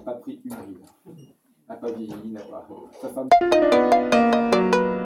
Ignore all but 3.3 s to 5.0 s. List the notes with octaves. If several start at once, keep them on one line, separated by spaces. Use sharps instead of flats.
F5
F4
D#4 D#5
D4
B3 D5
F5
A#3 D#5
D#5
F#3 D5
B4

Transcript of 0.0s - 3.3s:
pas pris une ride. N'a pas vieilli, n'a pas. Sa femme